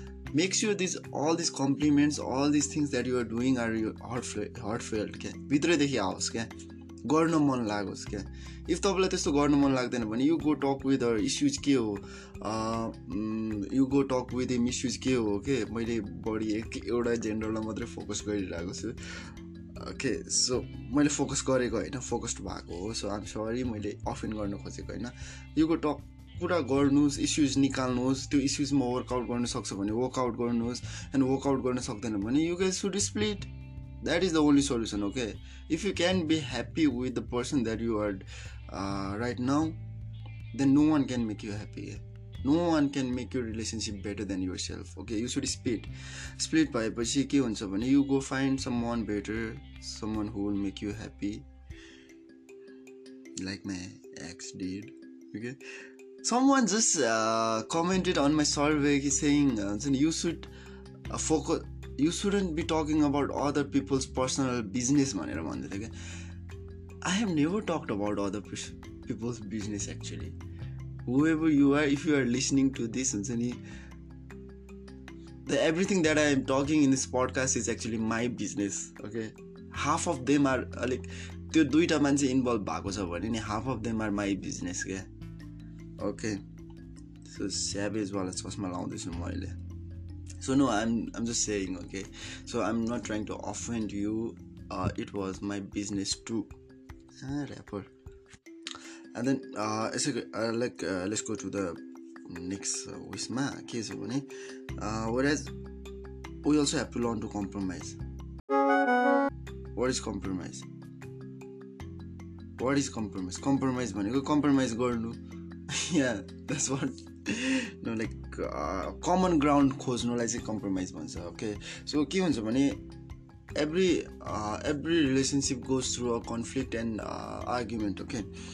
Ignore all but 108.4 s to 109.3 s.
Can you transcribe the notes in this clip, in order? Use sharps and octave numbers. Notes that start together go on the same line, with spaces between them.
C#4 G#4
F#5
B3 F#5
C#4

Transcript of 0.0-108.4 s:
Makes you this all this compliments all this things that you're doing are you hurt hurt felt क्या भित्रैदेखि आओस् क्या गर्न मन लागोस् क्या इफ तपाईँलाई त्यस्तो गर्नु मन लाग्दैन भने you go talk with her issues के हो? You go talk with him issues के हो? के मैले बढी एक एउटा जेनरललाई मात्रै फोकस गरिरहेको छु। ओके सो मैले फोकस गरेको होइन फोकस्ड भएको हो सो आम सरी मैले अफेन्ड गर्न खोजेको होइन। यो टक कुरा गर्नुहोस् इस्युज निकाल्नुहोस् त्यो इस्युजमा वर्कआउट गर्न सक्छ भने वर्कआउट गर्नुहोस् एन्ड वर्कआउट गर्न सक्दैन भने you get should split that is the only solution okay if you can be happy with the person that you are right now then no one can make you happy no one can make you relationship better than yourself okay you should split split भएपछि के हुन्छ भने you go find someone better someone who will make you happy like my ex did okay someone just commented on my survey कि saying हुन्छ नि you should focus you shouldn't be talking about other people's personal business भनेर भन्दै थियो क्या I have never talked about other people's business actually whoever you are if you are listening to this हुन्छ नि the everything that I am talking in this podcast is actually my business okay half of them are अलिक त्यो दुइटा मान्छे involve भएको छ भने नि half of them are my business क्या ओके सो स्याभेजवाला चस्मा लाउँदैछु मैले so no i'm i'm just saying okay so i'm not trying to offend you uh, it was my business too ah, uh, uh, like uh, let's go to the next uh, उयसमा के छ भने whereas we also have to learn to compromise